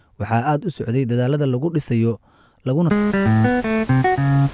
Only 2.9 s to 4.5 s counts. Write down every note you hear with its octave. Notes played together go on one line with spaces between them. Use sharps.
G#3
G3
A2
B3
A3
C3
F#4
C#3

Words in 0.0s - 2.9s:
waxaa aad u socday dadaallada lagu dhisayo laguna